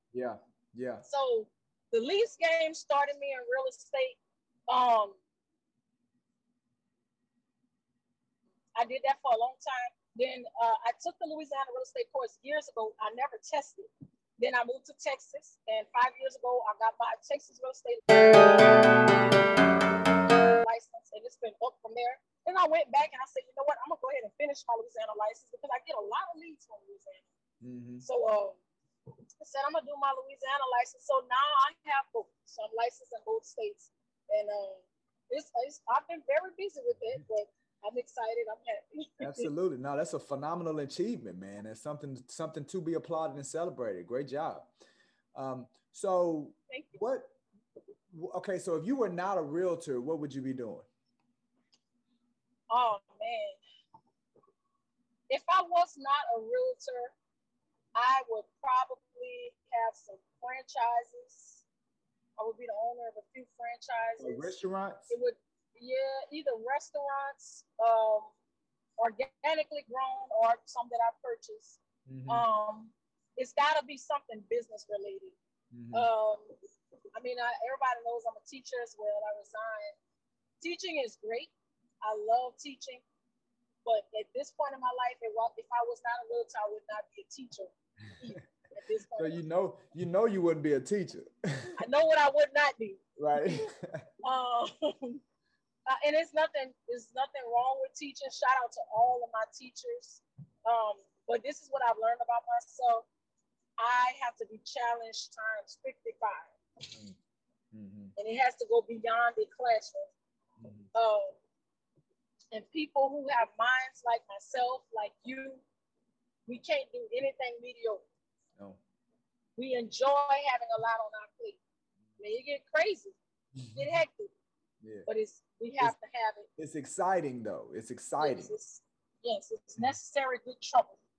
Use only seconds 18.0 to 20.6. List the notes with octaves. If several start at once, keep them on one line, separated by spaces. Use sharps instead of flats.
G3 A3
G3 G#3
B2 A3
B2
G3
G3
F#2
F#2
F#2
F#2 A#3